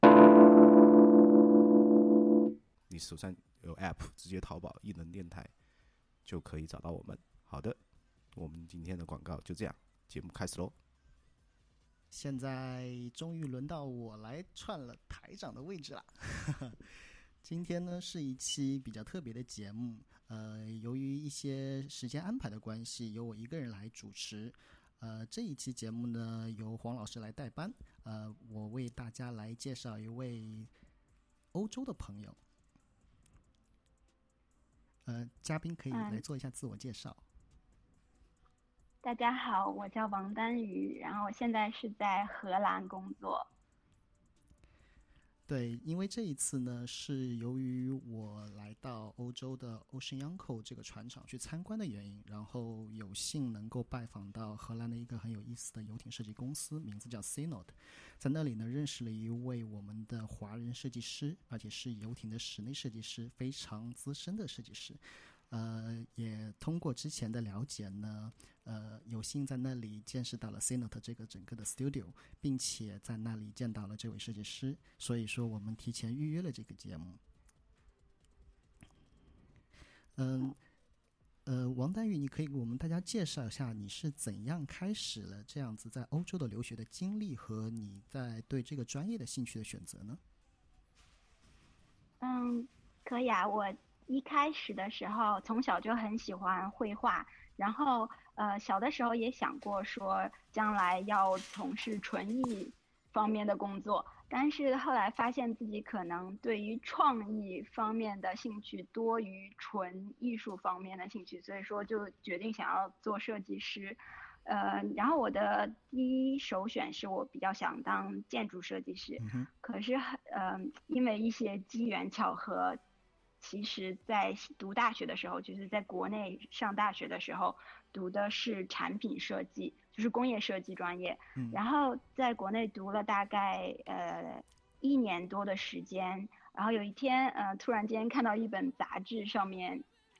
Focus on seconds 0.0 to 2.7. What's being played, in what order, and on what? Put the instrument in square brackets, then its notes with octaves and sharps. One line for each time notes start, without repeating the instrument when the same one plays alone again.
[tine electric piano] A3 D4 E4 F4 B4